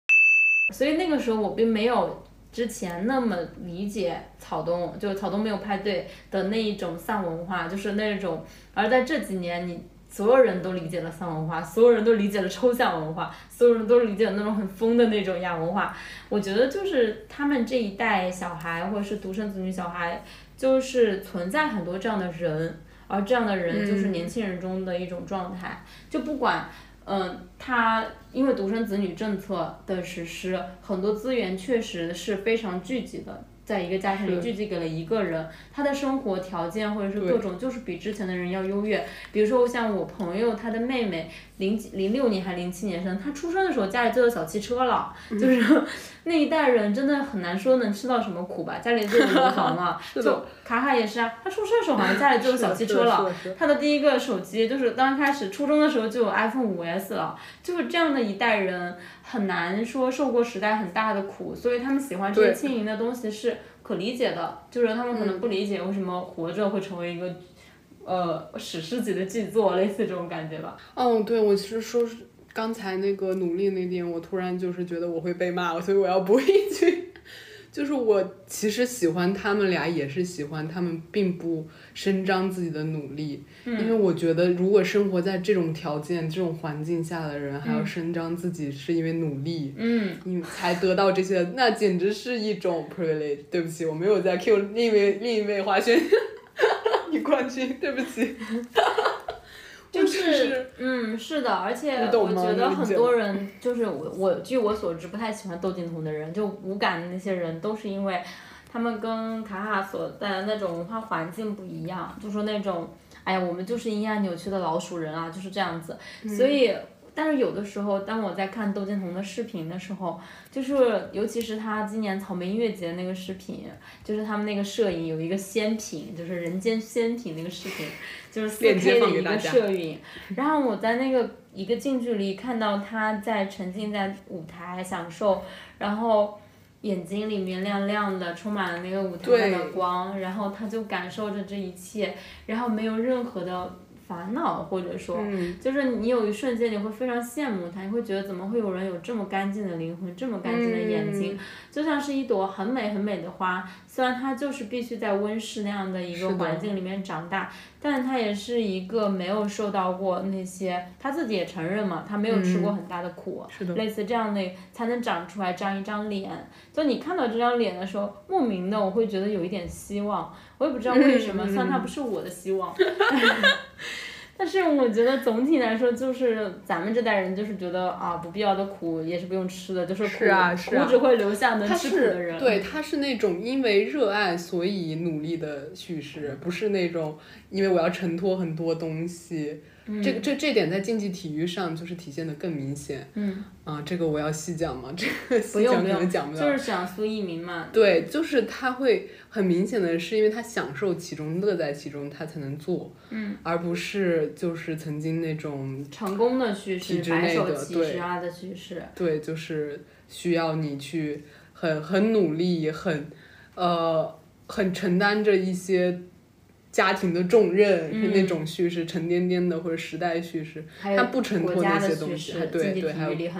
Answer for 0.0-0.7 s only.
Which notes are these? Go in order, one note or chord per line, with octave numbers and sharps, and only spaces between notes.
E7